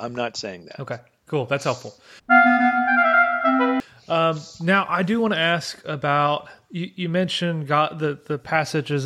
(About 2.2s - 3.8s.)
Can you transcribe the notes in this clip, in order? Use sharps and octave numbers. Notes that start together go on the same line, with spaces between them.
B3 F5
B3
B3
G5
F5
E5
F5
C4 E5
B4